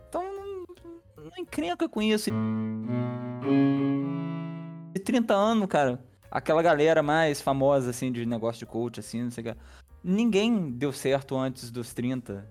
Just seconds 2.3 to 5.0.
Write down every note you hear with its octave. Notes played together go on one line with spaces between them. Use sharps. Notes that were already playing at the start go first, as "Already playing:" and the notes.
Already playing: A2
B2
C#3
E3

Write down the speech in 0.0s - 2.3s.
Então, não, não encrenca com isso.